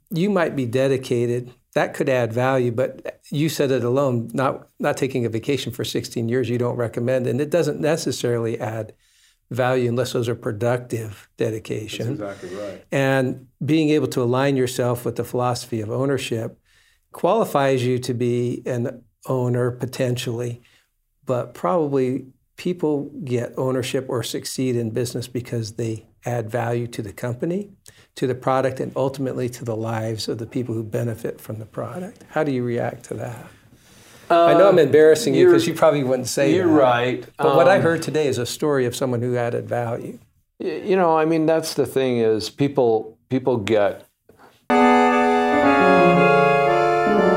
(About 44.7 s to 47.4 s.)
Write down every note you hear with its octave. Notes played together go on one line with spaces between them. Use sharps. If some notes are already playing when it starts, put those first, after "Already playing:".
Already playing: B3 G#4 D5 F#5 A5
G#4 D5 F#5 A5
D4
C#4 G#4 C#5 F5 G#5
F#3
F3
D3 G#4 C#5 F5 G#5
F4 A4 D5
G#3
F#3 F4 A4 D5